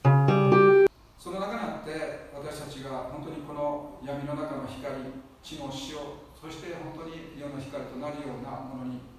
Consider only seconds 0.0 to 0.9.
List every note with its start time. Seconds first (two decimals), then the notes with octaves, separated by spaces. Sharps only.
0.05 C#3
0.28 G3
0.52 G4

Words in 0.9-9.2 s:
その中にあって私たちが本当にこの闇の中の光地の塩そして本当に世の光となるようなものに